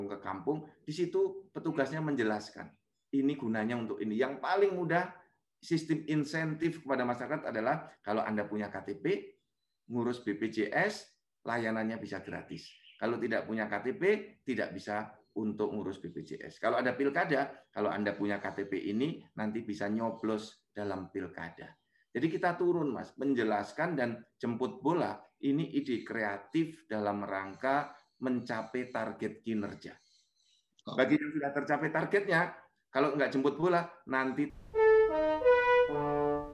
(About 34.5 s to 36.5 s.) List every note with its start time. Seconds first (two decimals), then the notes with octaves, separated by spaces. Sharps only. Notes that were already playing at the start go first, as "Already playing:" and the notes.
34.74 A4
35.09 D#4
35.42 B4
35.89 D3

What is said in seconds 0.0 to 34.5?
ke kampung, di situ petugasnya menjelaskan. Ini gunanya untuk ini. Yang paling mudah sistem insentif kepada masyarakat adalah kalau Anda punya KTP, ngurus BPJS, layanannya bisa gratis. Kalau tidak punya KTP, tidak bisa untuk ngurus BPJS. Kalau ada pilkada, kalau Anda punya KTP ini, nanti bisa nyoblos dalam pilkada. Jadi kita turun, Mas, menjelaskan dan jemput bola. Ini ide kreatif dalam rangka mencapai target kinerja. Bagi yang sudah tercapai targetnya, kalau nggak jemput bola, nanti